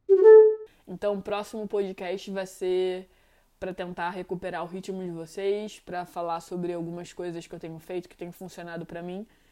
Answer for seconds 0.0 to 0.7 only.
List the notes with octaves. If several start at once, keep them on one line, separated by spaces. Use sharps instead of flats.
G4
F#4
A4